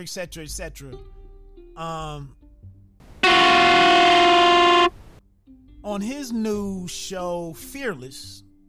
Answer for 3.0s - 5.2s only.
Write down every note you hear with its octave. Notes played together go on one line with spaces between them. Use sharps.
F4 F#4